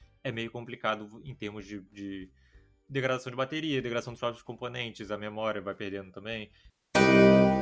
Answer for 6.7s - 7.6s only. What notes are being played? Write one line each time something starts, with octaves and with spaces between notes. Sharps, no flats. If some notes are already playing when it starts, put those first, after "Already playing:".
C2 D#4 G4 B4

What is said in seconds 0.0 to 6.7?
é meio complicado em termos de, de degradação de bateria, degradação dos próprios componentes, a memória vai perdendo também.